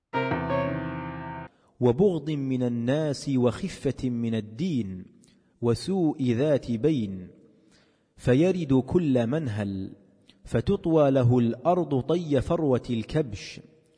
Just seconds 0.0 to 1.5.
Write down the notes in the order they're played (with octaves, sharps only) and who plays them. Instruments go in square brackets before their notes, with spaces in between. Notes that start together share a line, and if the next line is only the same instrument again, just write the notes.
[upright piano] C3 [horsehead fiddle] A#4
[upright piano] E2
[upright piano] C3 [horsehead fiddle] C#5
[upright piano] D#3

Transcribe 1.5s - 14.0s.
وبغض من الناس وخفة من الدين وسوء ذات بين فيرد كل منهل فتطوى له الأرض طي فروة الكبش